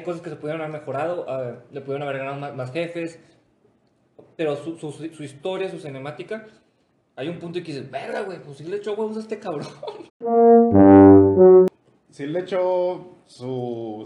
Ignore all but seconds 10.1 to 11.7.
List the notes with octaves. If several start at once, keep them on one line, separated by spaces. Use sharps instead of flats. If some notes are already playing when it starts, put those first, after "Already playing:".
A#3
G2
F#3